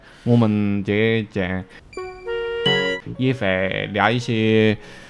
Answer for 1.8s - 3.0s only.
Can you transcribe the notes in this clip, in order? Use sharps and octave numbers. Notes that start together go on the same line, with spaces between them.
F#4 D7
A#4
C#3 F#3 B5 G#6 F#7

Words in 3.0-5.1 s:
也会聊一些。